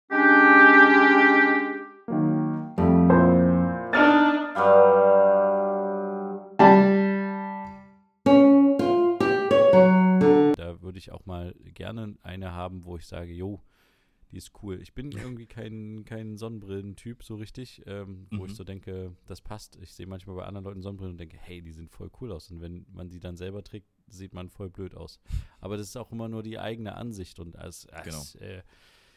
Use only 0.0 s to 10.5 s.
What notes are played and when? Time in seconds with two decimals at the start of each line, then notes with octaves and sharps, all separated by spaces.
0.12 G#3 C#4 D4 G4
2.08 D#3 F#3 A#3
2.78 F2 G3 A3
3.10 A#2 E4 C5
3.93 B3 D4 D#4 F6 A6
4.55 G2 F#3 G3 F5
6.59 G3 A5
8.26 C#4
8.79 F4
9.20 G4
9.51 C#5
9.73 F#3
10.21 D3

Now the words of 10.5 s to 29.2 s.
Da würde ich auch mal gerne eine haben, wo ich sage, jo, die ist cool. Ich bin irgendwie kein, kein Sonnenbrillentyp so richtig, ähm, wo Mhm. ich so denke, das passt. Ich sehe manchmal bei anderen Leuten Sonnenbrillen und denke, hey, die sehen voll cool aus. Und wenn man die dann selber trägt, sieht man voll blöd aus. Aber das ist auch immer nur die eigene Ansicht und als, als äh,